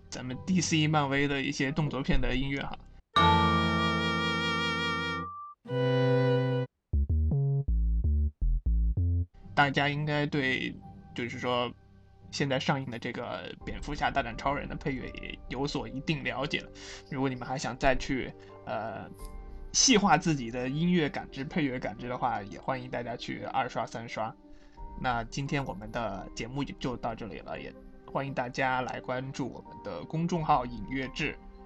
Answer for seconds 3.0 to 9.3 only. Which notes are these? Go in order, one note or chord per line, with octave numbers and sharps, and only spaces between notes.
F2 E3 A3 A4 A#4 D6
C3 B4
C#2
D#2
C#3
A1
D2
E1
A1
F2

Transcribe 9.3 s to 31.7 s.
大家应该对就是说现在上映的这个蝙蝠侠大战超人的配乐也有所一定了解了。如果你们还想再去呃细化自己的音乐感知、配乐感知的话，也欢迎大家去二刷、三刷。那今天我们的节目就就到这里了，也欢迎大家来关注我们的公众号“影乐志”。